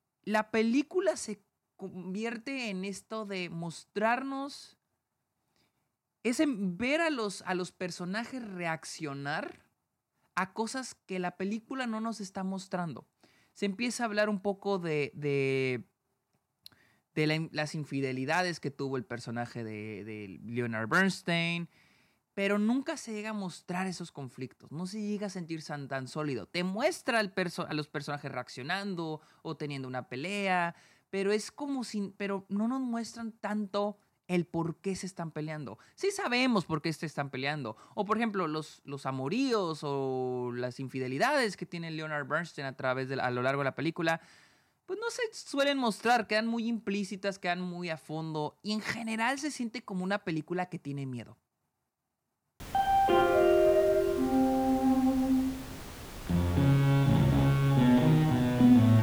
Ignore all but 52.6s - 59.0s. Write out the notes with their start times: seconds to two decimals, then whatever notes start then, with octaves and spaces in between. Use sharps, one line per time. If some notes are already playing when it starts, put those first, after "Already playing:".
52.75 G5
53.08 F4 G4 C5
53.33 D#5
54.17 C4
56.29 F2
56.57 C#3
57.06 A1
57.19 C#2
57.32 C#3
57.77 B2
58.01 D#3
58.31 B2
58.60 B3
58.75 A2